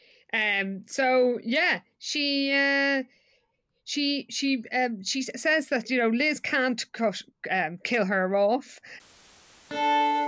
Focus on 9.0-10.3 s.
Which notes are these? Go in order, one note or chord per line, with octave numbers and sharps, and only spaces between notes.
D4 A4